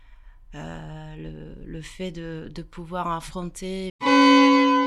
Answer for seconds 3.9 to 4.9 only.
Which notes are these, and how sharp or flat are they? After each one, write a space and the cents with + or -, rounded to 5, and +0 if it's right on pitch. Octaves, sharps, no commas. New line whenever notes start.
C#4 +0 B4 +40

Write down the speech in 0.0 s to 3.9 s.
euh, le, le fait de, de pouvoir affronter,